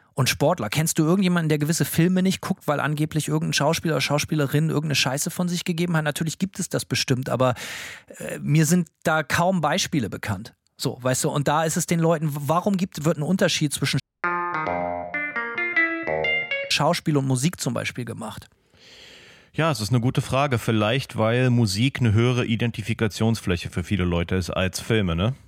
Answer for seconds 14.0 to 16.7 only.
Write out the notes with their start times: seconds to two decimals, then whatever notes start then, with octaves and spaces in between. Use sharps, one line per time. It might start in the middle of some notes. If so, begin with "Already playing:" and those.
14.24 F3
14.54 D#3
14.67 F2
15.14 D4
15.36 A#3
15.58 F4
15.76 E4
16.07 D#2
16.24 F5
16.51 C#5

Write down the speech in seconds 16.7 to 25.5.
Schauspiel und Musik zum Beispiel gemacht? Ja, es ist eine gute Frage. Vielleicht, weil Musik eine höhere Identifikationsfläche für viele Leute ist als Filme, ne?